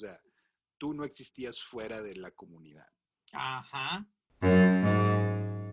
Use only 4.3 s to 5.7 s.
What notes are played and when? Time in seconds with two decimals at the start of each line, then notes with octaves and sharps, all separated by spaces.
4.42 F#2
4.83 G#2